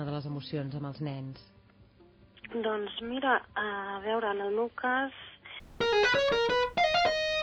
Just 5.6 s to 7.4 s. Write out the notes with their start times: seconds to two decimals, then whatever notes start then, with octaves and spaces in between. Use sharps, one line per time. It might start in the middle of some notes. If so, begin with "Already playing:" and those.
5.81 A#4
5.92 G#4
6.03 B4
6.15 C#5
6.32 A#4
6.50 B4
6.78 F5
6.84 D#5
6.94 F5
7.06 D#5